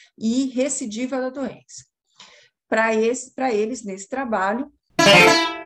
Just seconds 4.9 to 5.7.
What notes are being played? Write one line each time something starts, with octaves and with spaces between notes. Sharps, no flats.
E4
G3
F3
A4
E4